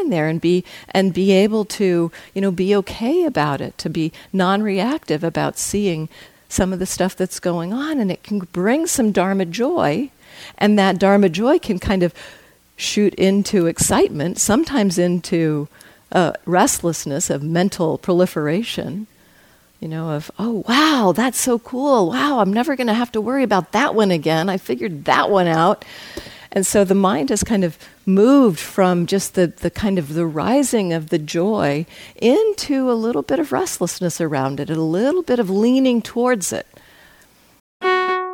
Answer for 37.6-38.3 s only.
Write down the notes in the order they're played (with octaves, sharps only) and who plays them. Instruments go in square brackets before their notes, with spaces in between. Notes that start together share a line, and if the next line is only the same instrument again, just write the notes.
[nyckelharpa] F#4